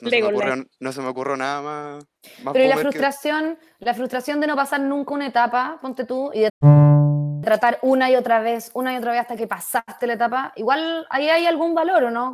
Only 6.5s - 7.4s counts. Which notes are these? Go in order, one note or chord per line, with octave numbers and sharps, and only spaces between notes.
D3